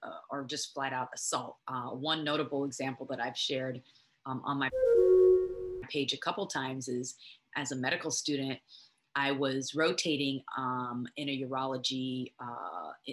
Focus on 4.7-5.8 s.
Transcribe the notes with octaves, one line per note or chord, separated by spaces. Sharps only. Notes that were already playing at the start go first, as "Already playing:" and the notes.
C5
A#4
F#4